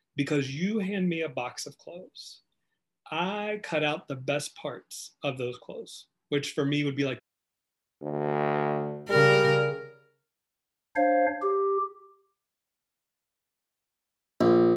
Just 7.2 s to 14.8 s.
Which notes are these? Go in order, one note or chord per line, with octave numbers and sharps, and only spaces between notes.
D2
C#3 G3 A#4
D4 C5 C#5 F5
G4
A#1